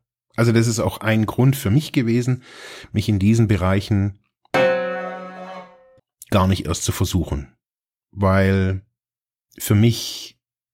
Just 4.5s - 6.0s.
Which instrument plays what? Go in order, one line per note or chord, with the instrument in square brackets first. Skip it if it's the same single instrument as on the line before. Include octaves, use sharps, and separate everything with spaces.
[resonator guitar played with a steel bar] F#3 [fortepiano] C4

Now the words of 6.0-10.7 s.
gar nicht erst zu versuchen. Weil für mich,